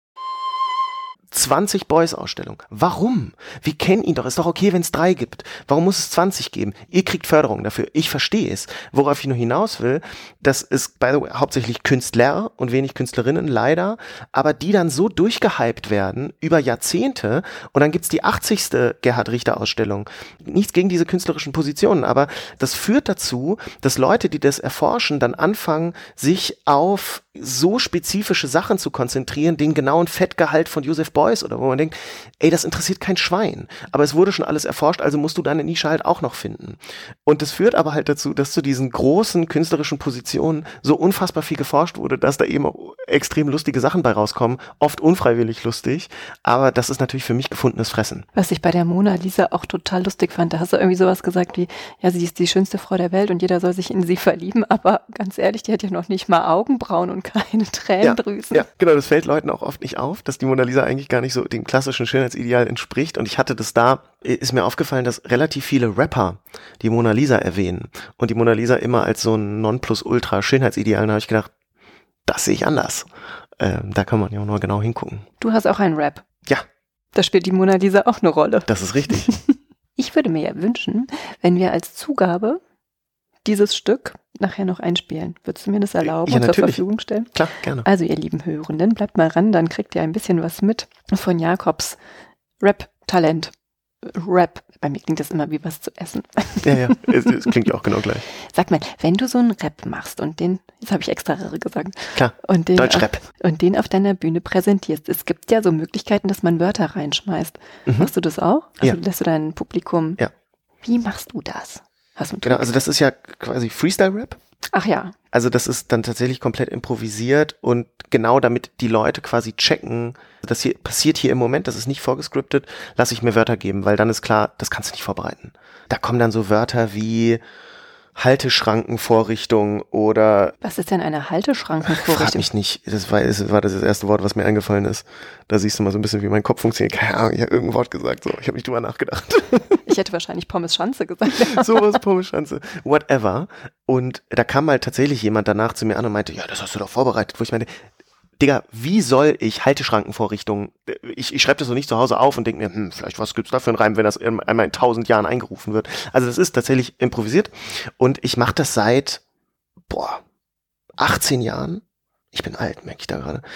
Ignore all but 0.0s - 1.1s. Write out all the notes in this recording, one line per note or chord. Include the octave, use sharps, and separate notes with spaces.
C6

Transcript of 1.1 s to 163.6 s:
20 Boys-Ausstellungen. Warum? Wir kennen ihn doch. Ist doch okay, wenn es drei gibt. Warum muss es 20 geben? Ihr kriegt Förderung dafür. Ich verstehe es. Worauf ich nur hinaus will, das ist by the way, hauptsächlich Künstler und wenig Künstlerinnen, leider, aber die dann so durchgehypt werden über Jahrzehnte und dann gibt's die 80. Gerhard Richter-Ausstellung. Nichts gegen diese künstlerischen Positionen, aber das führt dazu, dass Leute, die das erforschen, dann anfangen, sich auf so spezifische Sachen zu konzentrieren, den genauen Fettgehalt von Joseph Beuys oder wo man denkt, ey, das interessiert kein Schwein. Aber es wurde schon alles erforscht, also musst du deine Nische halt auch noch finden. Und das führt aber halt dazu, dass zu diesen großen künstlerischen Positionen so unfassbar viel geforscht wurde, dass da eben extrem lustige Sachen bei rauskommen, oft unfreiwillig lustig, aber das ist natürlich für mich gefundenes Fressen. Was ich bei der Mona Lisa auch total lustig fand, da hast du irgendwie sowas gesagt wie, ja, sie ist die schönste Frau der Welt und jeder soll sich in sie verlieben, aber ganz ehrlich, die hat ja noch nicht mal Augenbrauen und keine Tränendrüsen. Ja, ja, genau, das fällt Leuten auch oft nicht auf, dass die Mona Lisa eigentlich gar nicht so dem klassischen Schönheitsideal entspricht. Und ich hatte das da, ist mir aufgefallen, dass relativ viele Rapper die Mona Lisa erwähnen und die Mona Lisa immer als so ein Nonplusultra Schönheitsideal. Und da habe ich gedacht, das sehe ich anders. Ähm, da kann man ja auch nur genau hingucken. Du hast auch einen Rap. Ja. Da spielt die Mona Lisa auch eine Rolle. Das ist richtig. ich würde mir ja wünschen, wenn wir als Zugabe dieses Stück nachher noch einspielen. Würdest du mir das erlauben ja, und zur Verfügung stellen? Klar, gerne. Also ihr lieben Hörenden, bleibt mal ran, dann kriegt ihr ein bisschen was mit von Jakobs Rap-Talent. Rap. Bei mir klingt das immer wie was zu essen. Ja, ja, es, es klingt ja auch genau gleich. Sag mal, wenn du so einen Rap machst und den, jetzt habe ich extra gesagt, Klar, und den, Deutschrap. Auf, und den auf deiner Bühne präsentierst. Es gibt ja so Möglichkeiten, dass man Wörter reinschmeißt. Mhm. Machst du das auch? Also Ja. lässt du dein Publikum. Ja. Wie machst du das? Hast du Genau, also das ist ja quasi Freestyle-Rap. Ach ja. Also das ist dann tatsächlich komplett improvisiert und genau damit die Leute quasi checken, das hier passiert hier im Moment, das ist nicht vorgescriptet, lasse ich mir Wörter geben, weil dann ist klar, das kannst du nicht vorbereiten. Da kommen dann so Wörter wie Halteschrankenvorrichtung oder Was ist denn eine frag Halteschrankenvorrichtung? mich nicht, das war, das war das erste Wort, was mir eingefallen ist. Da siehst du mal so ein bisschen, wie mein Kopf funktioniert. Keine Ahnung, ich habe irgendein Wort gesagt, so, ich habe nicht drüber nachgedacht. Ich hätte wahrscheinlich Pommes Schanze gesagt. sowas, Pommeschanze, whatever. Und da kam halt tatsächlich jemand danach zu mir an und meinte, ja, das hast du doch vorbereitet, wo ich meinte, Digga, wie soll ich Halteschrankenvorrichtungen, ich, ich schreibe das so nicht zu Hause auf und denke mir, hm, vielleicht was gibt's da für einen Reim, wenn das in- einmal in tausend Jahren eingerufen wird. Also das ist tatsächlich improvisiert und ich mache das seit, boah, 18 Jahren. Ich bin alt, merke ich da gerade.